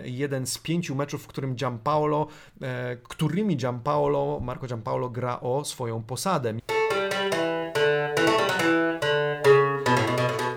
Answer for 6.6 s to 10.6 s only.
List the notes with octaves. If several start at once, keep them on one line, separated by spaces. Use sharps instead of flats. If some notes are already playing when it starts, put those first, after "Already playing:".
A3
G3
G3
E3
D3
E3
A3
G3
F#3
E3
D3
C#3
B2
A2
B2
B2
A2
B2